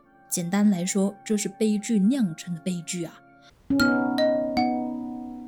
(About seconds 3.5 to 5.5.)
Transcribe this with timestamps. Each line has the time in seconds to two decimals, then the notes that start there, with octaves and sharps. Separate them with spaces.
3.70 C#4
3.80 B3 D#4 F6
4.18 D#5
4.57 B3 D#4 F#5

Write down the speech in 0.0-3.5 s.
简单来说，就是悲剧酿成的悲剧啊！